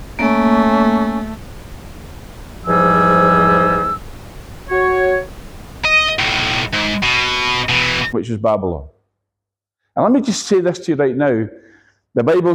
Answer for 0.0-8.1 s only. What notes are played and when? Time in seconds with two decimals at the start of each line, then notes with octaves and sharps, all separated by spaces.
0.19 A3 A#3 C#4
2.66 E2 G#2 F3 G3 G#5 E6
4.70 F#4 C#5
5.85 D#5
6.19 B1 A2
6.73 G#2
7.03 B2
7.69 B2 E3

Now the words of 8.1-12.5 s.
which was Babylon. And let me just say this to you right now. The Bible